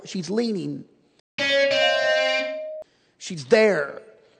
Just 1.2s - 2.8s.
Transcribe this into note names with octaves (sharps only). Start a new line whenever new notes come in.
C#4 D5
C#5
D5
C4 D#5
F5
E5
D#5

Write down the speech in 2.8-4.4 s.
She's there.